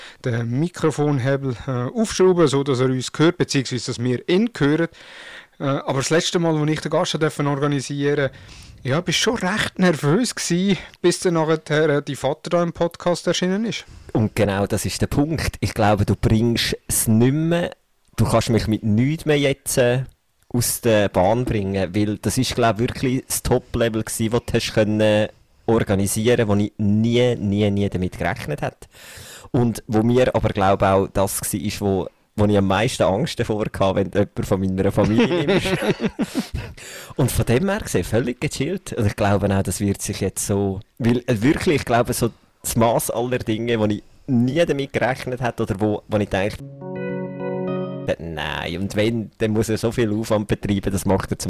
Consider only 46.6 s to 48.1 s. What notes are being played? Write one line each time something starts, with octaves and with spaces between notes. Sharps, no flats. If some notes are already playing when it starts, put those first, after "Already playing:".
Already playing: C#3
F#3
B4
C#3
F#3 B4
C#3 D#5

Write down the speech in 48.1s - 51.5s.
hätte, nein, und wenn, dann muss er so viel Aufwand betreiben, das macht er zu